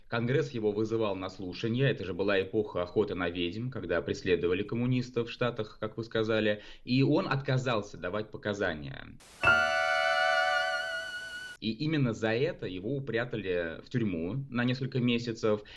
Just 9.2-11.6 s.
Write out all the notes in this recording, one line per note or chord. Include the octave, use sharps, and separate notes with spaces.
D5 E5 F#5 F6 F#6 E7